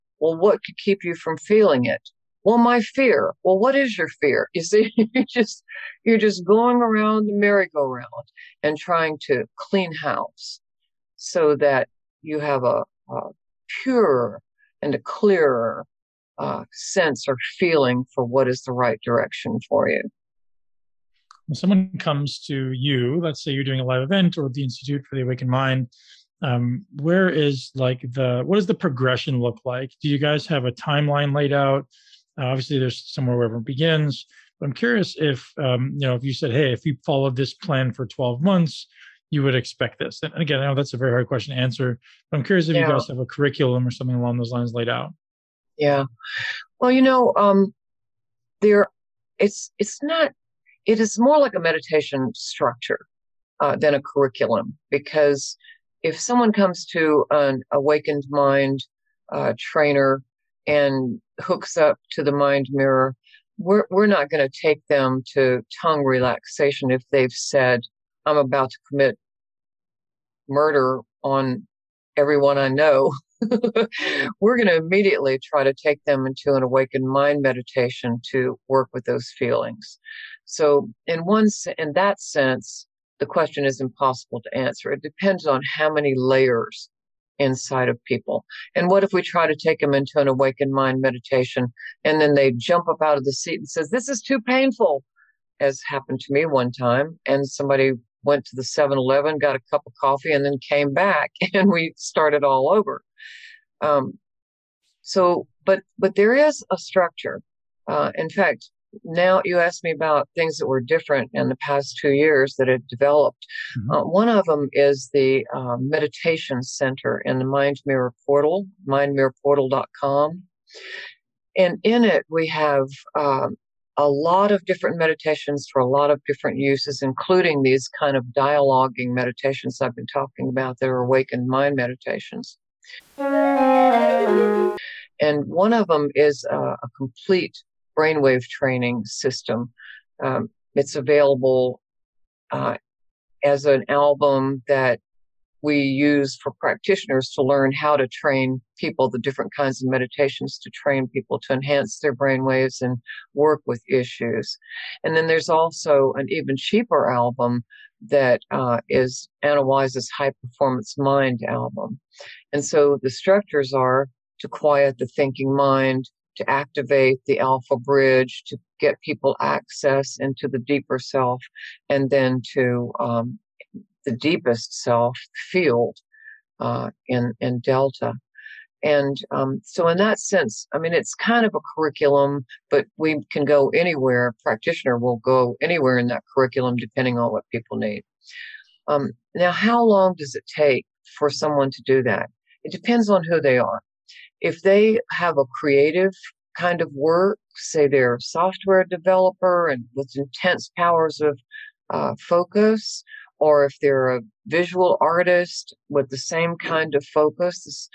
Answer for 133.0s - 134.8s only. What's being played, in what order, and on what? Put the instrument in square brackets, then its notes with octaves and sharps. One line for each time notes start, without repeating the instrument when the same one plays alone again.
[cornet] C#4 [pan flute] C#5
[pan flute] D#5
F#5
[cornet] C4 [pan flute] G#5
[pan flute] F#5
[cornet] A#3 [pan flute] F5
[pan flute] D#5
C5
G#4
[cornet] G#3 [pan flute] F#4
[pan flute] A#4
F#4